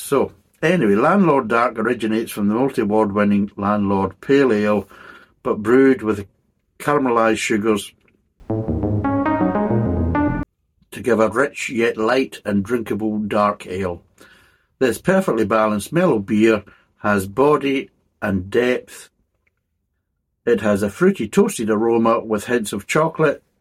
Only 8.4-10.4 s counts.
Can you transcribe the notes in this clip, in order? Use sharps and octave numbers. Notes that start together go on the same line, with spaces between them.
A2
D#2
G#2
C#4
D#4
F#3
G#3
A#2
F2
E2
D4
F1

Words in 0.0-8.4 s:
So, anyway, Landlord Dark originates from the multi-award winning Landlord Pale Ale, but brewed with caramelized sugars